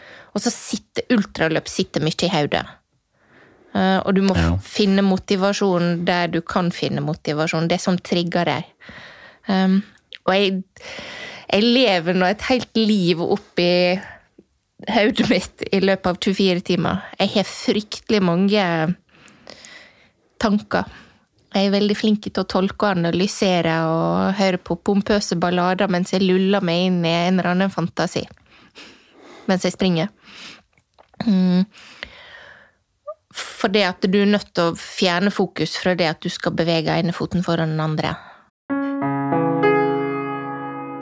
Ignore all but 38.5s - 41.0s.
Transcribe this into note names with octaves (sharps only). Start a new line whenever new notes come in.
C#4
C#3
E3
G#4